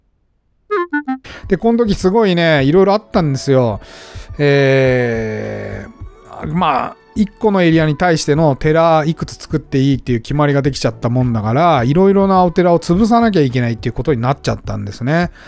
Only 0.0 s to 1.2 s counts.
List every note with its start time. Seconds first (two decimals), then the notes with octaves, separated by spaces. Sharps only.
0.71 G#4
0.77 F4
0.93 D4
1.08 C4